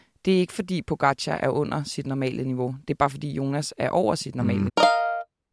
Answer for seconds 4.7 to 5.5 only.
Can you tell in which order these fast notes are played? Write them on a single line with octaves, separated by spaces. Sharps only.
A#4 D#5 F5